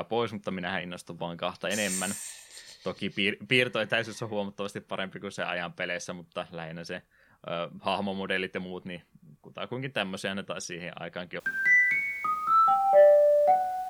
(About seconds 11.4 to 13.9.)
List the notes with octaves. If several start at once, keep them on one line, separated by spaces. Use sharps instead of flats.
G6
B6
C#7
D#6
E6
G5
D5
F#5